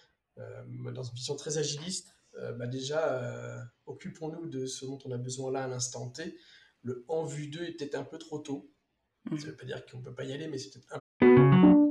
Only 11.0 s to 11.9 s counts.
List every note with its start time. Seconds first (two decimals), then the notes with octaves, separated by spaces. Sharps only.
11.21 B3 F#4
11.37 C#3
11.52 F#3
11.63 D4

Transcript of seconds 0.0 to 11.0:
Euh, dans une vision très agiliste, euh, bah déjà, occupons-nous de ce dont on a besoin là à l'instant T. Le en vue d'eux est peut-être un peu trop tôt. Ça ne veut pas dire qu'on ne peut pas y aller, mais c'est peut-être un